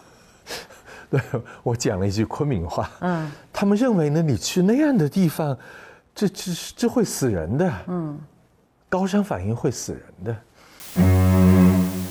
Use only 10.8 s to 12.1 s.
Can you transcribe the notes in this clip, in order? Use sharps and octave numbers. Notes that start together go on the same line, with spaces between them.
F#2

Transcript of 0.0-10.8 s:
对，我讲了一句昆明话。嗯。他们认为呢，你去那样的地方，这这这会死人的。嗯。高山反应会死人的，